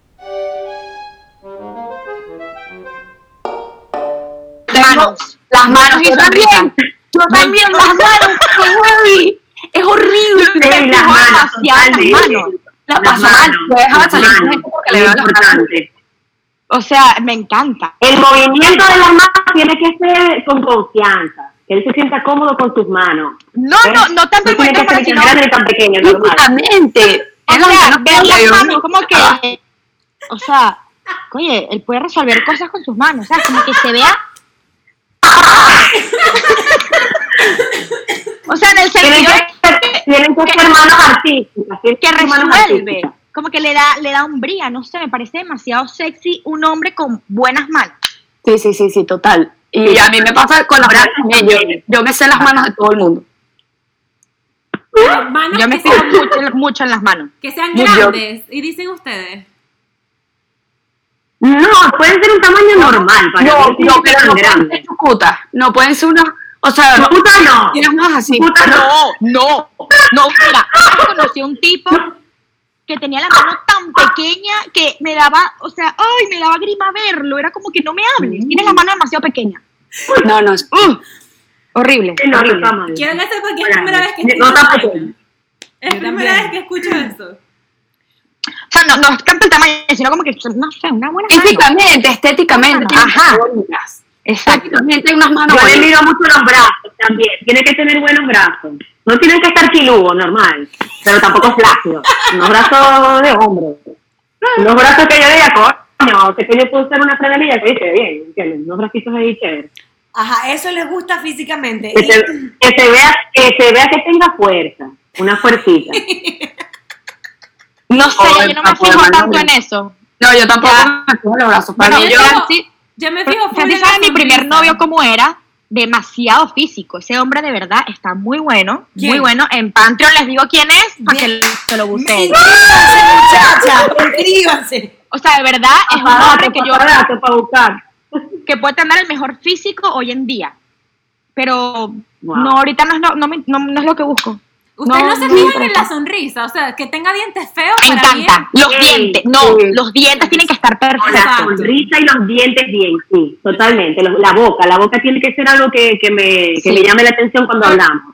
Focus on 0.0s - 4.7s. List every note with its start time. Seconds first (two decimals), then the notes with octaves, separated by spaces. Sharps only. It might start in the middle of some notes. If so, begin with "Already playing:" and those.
0.20 G4 D5 F#5
0.66 G#5
1.43 G3
1.57 G#2
1.74 A#3
1.90 C5
2.07 G#4
2.27 E3
2.40 E5
2.56 G5
2.68 F#2
2.84 C5
3.45 A#4
3.94 D3